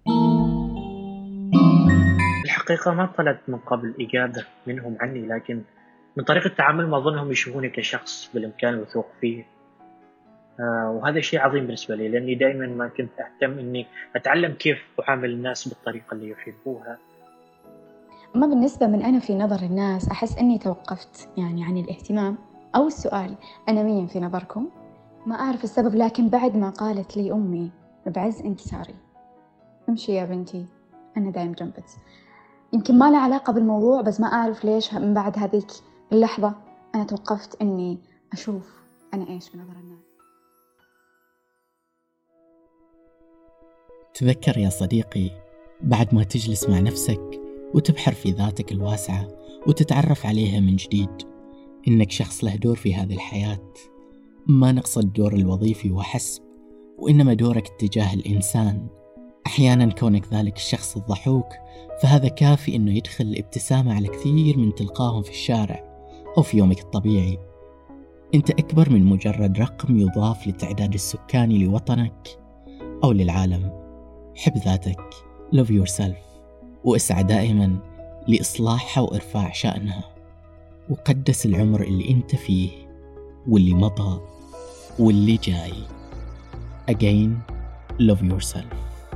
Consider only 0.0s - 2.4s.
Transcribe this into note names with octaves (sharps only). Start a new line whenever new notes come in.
E3 A3 A#3 E4
G1
G3
E3 F3 G3 C4 C#4 D#4
F#2 A#6
B5 A6 C7 D7 D#7